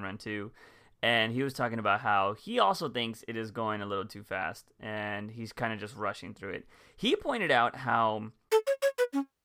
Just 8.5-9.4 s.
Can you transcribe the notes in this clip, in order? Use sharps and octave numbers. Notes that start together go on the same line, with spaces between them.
A4
C#5
C#5
B4
C#4